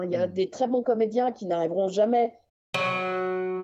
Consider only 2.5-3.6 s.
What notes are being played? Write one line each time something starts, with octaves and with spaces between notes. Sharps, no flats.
F#3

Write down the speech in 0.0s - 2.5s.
Il y a mmh. des très bons comédiens qui n'arriveront jamais